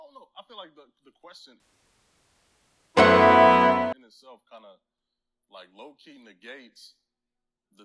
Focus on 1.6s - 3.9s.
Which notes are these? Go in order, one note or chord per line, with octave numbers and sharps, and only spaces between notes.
F#2 A3 B3 E4 C5 E5 F#5 C#6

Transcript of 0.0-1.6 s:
don't know. I feel like the the question